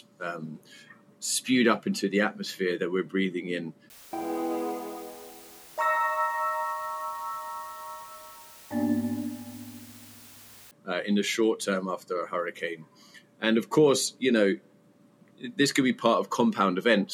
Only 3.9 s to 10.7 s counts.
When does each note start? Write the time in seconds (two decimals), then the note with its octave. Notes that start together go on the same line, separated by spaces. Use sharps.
4.13 G#3 B3 E4 G5
5.78 D#5 A#5 C#6 E6 A#6
8.71 G#2 A#3 B3 D4 D5 A6